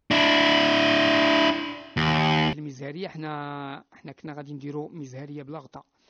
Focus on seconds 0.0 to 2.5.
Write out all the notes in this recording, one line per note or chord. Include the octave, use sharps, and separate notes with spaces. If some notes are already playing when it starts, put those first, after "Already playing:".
D4 E4
D#2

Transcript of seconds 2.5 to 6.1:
المزهرية حنا حنا كنا غادي نديروا مزهرية بلا غطاء.